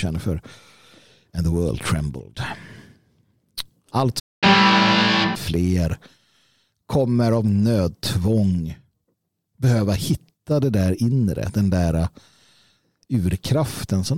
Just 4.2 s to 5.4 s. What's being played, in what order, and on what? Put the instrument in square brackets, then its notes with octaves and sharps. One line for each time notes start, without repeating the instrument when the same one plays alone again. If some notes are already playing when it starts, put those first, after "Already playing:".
[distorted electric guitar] A2 E3 [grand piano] G3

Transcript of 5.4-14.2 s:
fler kommer av nödtvång behöva hitta det där inre, den där uh, urkraften som